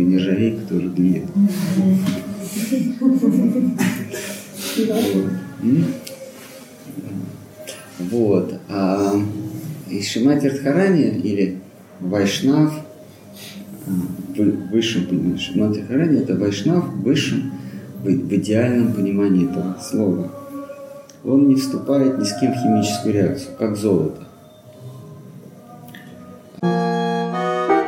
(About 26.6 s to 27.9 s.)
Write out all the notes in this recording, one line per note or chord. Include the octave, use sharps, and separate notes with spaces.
F3 A#3 G#5
B3 F#4 D#5
E4 G4 A#4 F#5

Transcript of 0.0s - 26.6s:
и нержавейка тоже гниет. Вот. А из Шимати Радхарани или Вайшнав высшем понимании. Шимати Радхарани это Вайшнав в высшем, в идеальном понимании этого слова. Он не вступает ни с кем в химическую реакцию, как золото. А